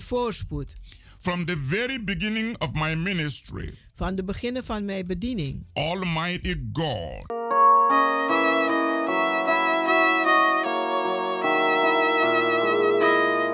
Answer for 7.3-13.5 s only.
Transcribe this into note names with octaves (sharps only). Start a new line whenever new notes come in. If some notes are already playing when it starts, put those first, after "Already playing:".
Already playing: A#3 A#4
C#5
C#4 D#5
E3 E5
E3 D#5
F#3 E5
E4 E5
F#4 E5
F#4 D#5
A#3 C#5
F#3
D#3 E5
E4
A#2
G#3
E4 D#5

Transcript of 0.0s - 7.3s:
voorspoed. From the very beginning of my ministry, Van de beginnen van mijn bediening, Almighty God